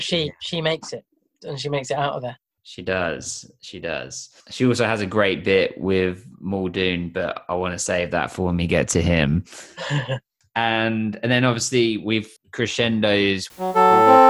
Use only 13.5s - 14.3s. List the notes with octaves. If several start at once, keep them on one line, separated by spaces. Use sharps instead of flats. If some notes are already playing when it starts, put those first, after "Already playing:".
F#3
F#3 A4
A2
C4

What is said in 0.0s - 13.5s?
she she makes it, and she makes it out of there. She does. She does. She also has a great bit with Muldoon, but I want to save that for when we get to him. and and then obviously we've crescendos